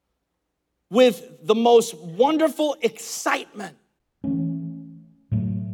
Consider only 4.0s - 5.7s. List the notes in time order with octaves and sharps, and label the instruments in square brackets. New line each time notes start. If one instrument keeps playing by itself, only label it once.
[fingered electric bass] E3 A3 C#4
A2 F#3 A3